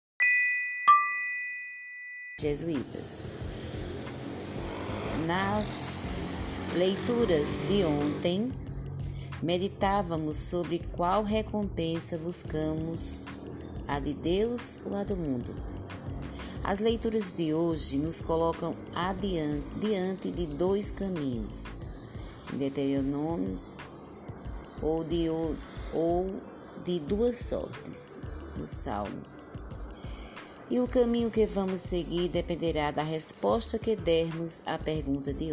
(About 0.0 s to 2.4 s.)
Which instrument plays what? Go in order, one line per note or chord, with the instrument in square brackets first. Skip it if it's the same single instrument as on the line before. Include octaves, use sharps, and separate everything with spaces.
[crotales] B6 D#7
[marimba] D6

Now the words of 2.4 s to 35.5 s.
jesuítas. Nas leituras de ontem, meditávamos sobre qual recompensa buscamos, a de Deus ou a do mundo. As leituras de hoje nos colocam adiante, diante de dois caminhos, Deuteronômios ou de, ou de duas sortes no Salmo. E o caminho que vamos seguir dependerá da resposta que dermos à pergunta de